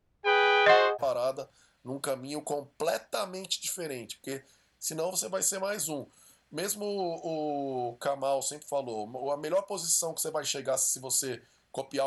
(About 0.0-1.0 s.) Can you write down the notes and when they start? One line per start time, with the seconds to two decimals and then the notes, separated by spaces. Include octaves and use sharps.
0.24 G#4 B4 G5
0.66 F#4 C5 D#5 F#5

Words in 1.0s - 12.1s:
parada num caminho completamente diferente, porque senão você vai ser mais um. Mesmo o Kamal sempre falou, a melhor posição que você vai chegar se você copiar